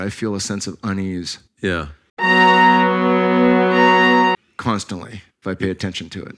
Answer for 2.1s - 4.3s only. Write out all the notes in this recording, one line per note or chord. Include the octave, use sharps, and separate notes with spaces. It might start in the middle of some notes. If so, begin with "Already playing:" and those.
F#3 B3 A#5
A#5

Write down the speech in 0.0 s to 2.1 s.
I feel a sense of unease Yeah.